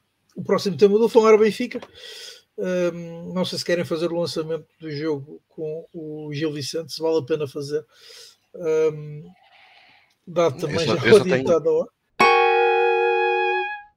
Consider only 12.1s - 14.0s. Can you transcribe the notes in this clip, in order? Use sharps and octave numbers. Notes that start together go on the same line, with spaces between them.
F#4 A#4 G5 G#5 C#6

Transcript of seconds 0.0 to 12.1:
o próximo tema do Falar Benfica. Um, não sei se querem fazer o lançamento do jogo com o Gil Vicente, se vale a pena fazer. Um, dado também já eu adiantado tenho,